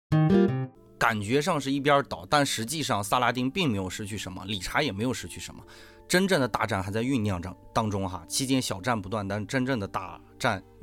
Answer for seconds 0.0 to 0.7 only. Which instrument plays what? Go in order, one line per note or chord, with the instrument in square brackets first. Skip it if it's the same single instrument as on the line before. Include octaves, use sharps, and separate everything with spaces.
[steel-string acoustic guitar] D#3
G3 A#3 F4
C3